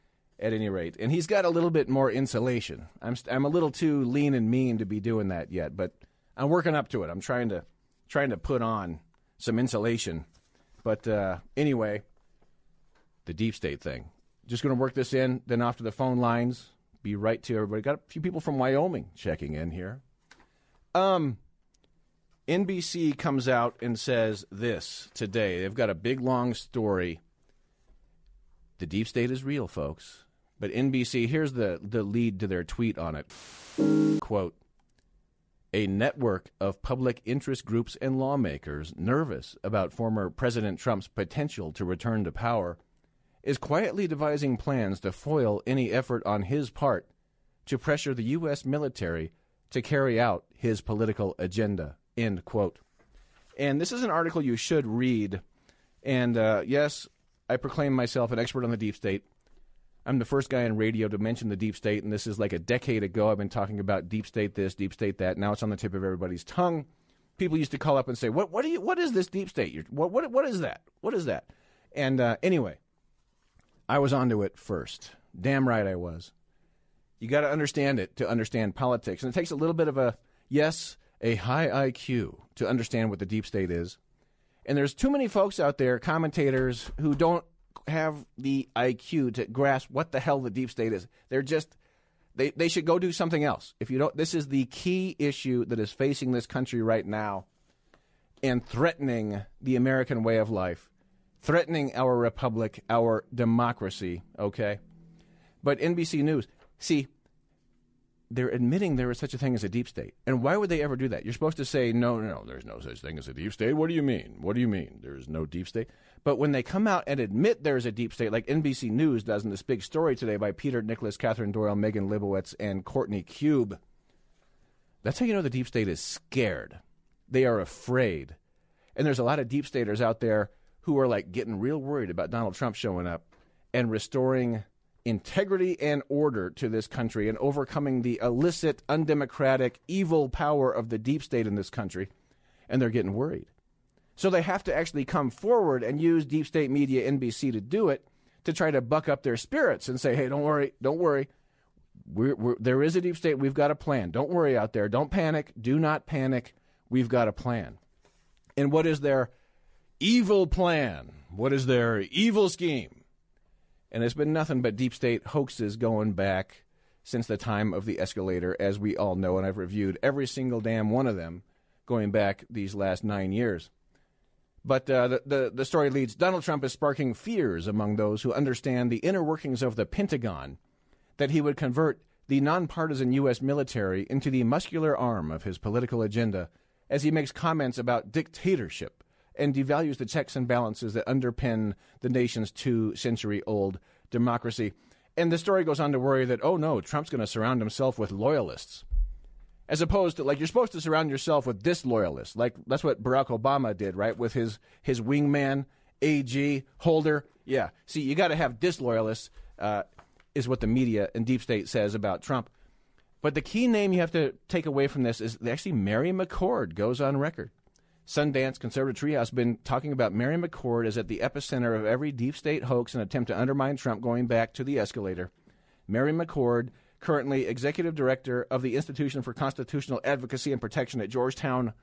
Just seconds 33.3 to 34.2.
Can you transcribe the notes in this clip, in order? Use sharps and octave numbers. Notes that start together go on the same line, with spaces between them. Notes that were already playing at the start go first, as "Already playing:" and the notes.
D#3 G#3 C#4 G#4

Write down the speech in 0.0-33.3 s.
at any rate, and he's got a little bit more insulation. I'm st- I'm a little too lean and mean to be doing that yet, but I'm working up to it. I'm trying to trying to put on some insulation. But uh, anyway, the deep state thing. Just going to work this in, then off to the phone lines. Be right to everybody. Got a few people from Wyoming checking in here. Um, NBC comes out and says this today. They've got a big long story. The deep state is real, folks. But NBC, here's the, the lead to their tweet on it.